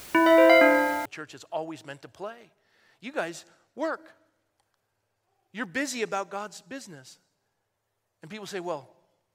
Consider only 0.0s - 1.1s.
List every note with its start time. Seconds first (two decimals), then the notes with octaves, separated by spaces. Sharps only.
0.15 E4
0.26 E5
0.38 C5
0.50 F5
0.61 D4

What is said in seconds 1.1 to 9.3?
church is always meant to play. You guys work. You're busy about God's business. And people say, well,